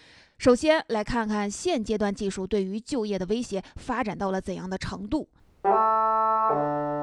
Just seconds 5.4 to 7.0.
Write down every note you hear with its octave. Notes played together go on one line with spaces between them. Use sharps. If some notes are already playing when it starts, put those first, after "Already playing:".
G3
A3
D3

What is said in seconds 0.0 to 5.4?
首先来看看现阶段技术对于就业的威胁发展到了怎样的程度。